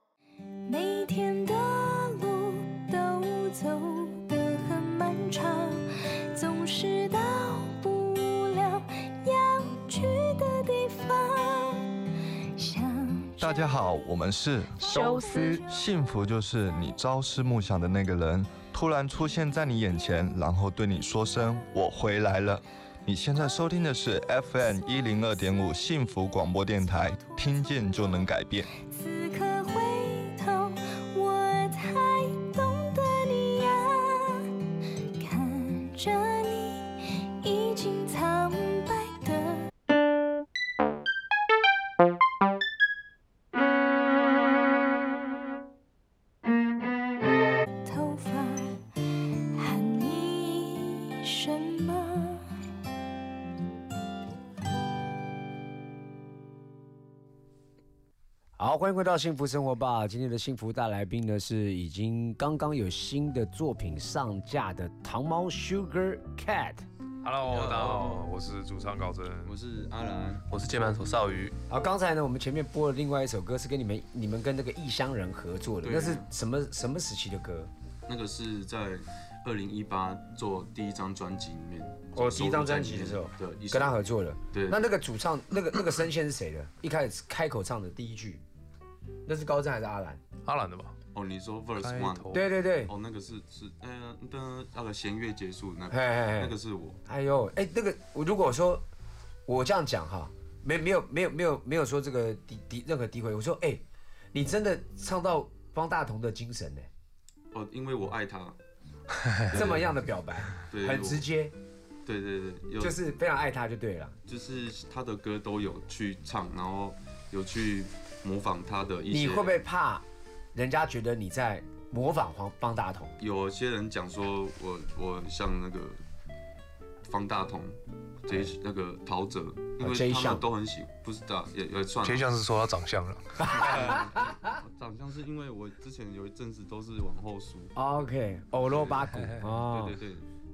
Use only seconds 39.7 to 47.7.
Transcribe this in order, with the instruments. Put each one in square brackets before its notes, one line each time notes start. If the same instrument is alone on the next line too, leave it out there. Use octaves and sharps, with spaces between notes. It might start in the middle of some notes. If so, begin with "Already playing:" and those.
[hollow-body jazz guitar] D4
[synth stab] B6
D2
G6
G#5
A4
G5
F3
C6
G3
A6
G#6
[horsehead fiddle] B3 C#4
[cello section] A#3
B3
C3 A4 D#5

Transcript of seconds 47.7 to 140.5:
好，欢迎回到幸福生活吧。今天的幸福大来宾呢是已经刚刚有新的作品上架的糖猫 Sugar Cat。Hello，大家好，我是主唱高真，我是阿兰，我是键盘手少宇。好，刚才呢我们前面播了另外一首歌，是跟你们你们跟那个异乡人合作的，那是什么什么时期的歌？那个是在二零一八做第一张专辑里面，哦，第一张专辑的时候，对，跟他合作的。对那那个主唱那个那个声线是谁的？一开始开口唱的第一句，那是高震还是阿兰？阿兰的吧？哦，你说 verse 开 one，头对对对。哦，那个是是呃的那个弦乐结束那个，嘿嘿嘿。那个是我，哎呦，哎，那个我如果说我这样讲哈，没没有没有没有没有说这个诋诋任何诋毁，我说哎，你真的唱到方大同的精神呢，哦，因为我爱他，这么样的表白，对很直接，对对对，有。就是非常爱他就对了。就是他的歌都有去唱，然后有去模仿他的一些。你会不会怕人家觉得你在模仿方方大同？有些人讲说我我很像那个方大同，这那个陶喆，因为他们都很喜，不知道也也算偏向是说他长相了，长相是因为我之前有一阵子都是往后梳。OK，欧罗巴古哦对，对对，